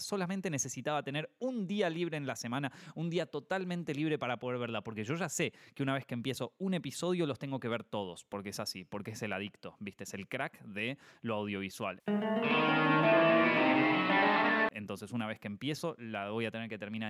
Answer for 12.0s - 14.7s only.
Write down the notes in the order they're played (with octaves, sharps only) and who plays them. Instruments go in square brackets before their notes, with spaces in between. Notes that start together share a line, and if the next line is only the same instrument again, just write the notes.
[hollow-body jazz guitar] G#3
A3
A#3
[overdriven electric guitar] D3
[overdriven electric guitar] D#3 [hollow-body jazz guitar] B3
[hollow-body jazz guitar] C#4
D4
[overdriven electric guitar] A3 [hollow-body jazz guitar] E4
[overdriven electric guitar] F3
E3
A#2
B2
[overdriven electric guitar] C3 [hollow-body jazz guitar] D#4
[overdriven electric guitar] C#3
F#3
[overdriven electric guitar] G3 [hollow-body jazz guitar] D4
[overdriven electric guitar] G#3
A3
A#3
A3